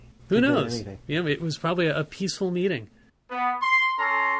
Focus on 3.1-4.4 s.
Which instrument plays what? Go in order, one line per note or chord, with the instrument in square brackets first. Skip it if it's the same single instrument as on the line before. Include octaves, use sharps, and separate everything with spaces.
[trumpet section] B3
C6
C#4 A4 A#5 C6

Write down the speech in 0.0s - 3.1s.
Who be knows? Yeah, it was probably a, a peaceful meeting.